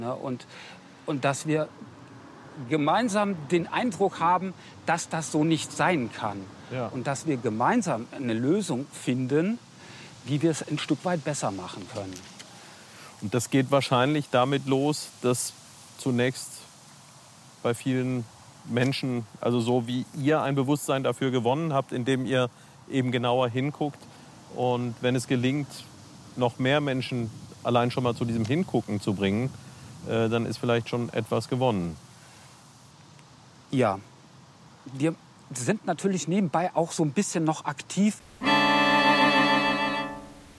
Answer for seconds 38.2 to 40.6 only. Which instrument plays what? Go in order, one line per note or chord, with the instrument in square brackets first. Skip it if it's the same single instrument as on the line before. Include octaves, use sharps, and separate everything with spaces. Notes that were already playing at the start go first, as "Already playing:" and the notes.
[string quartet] D3 G#3 C#4 D5 E5 A5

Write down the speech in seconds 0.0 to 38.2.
Ne? Und, und dass wir gemeinsam den Eindruck haben, dass das so nicht sein kann. Ja. Und dass wir gemeinsam eine Lösung finden, wie wir es ein Stück weit besser machen können. Und das geht wahrscheinlich damit los, dass zunächst bei vielen Menschen, also so wie ihr ein Bewusstsein dafür gewonnen habt, indem ihr eben genauer hinguckt. Und wenn es gelingt, noch mehr Menschen allein schon mal zu diesem Hingucken zu bringen, äh, dann ist vielleicht schon etwas gewonnen. Ja, wir sind natürlich nebenbei auch so ein bisschen noch aktiv.